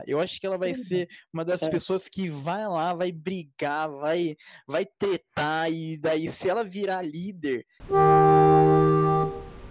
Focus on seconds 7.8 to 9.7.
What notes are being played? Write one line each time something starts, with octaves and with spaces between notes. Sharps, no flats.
D#3 G4